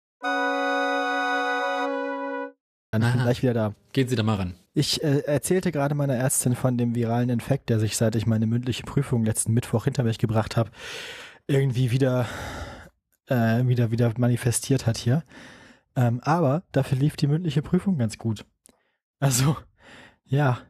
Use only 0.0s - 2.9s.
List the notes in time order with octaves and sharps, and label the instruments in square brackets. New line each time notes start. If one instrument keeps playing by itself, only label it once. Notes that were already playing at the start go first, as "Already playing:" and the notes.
[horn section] C#4 B4 [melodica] F#5 D#6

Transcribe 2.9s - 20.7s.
an, ich bin Aha. gleich wieder da. Gehen Sie da mal ran. Ich äh, erzählte gerade meiner Ärztin von dem viralen Infekt, der sich seit ich meine mündliche Prüfung letzten Mittwoch hinter mich gebracht habe, irgendwie wieder, äh, wieder, wieder manifestiert hat hier. Ähm, aber dafür lief die mündliche Prüfung ganz gut. Also, ja,